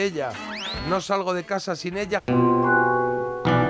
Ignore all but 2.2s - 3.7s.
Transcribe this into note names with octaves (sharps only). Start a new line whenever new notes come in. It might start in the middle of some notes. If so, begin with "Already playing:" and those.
B2 C4 F4 G4
F#4 G#4 B4
B1 E3 B3 D5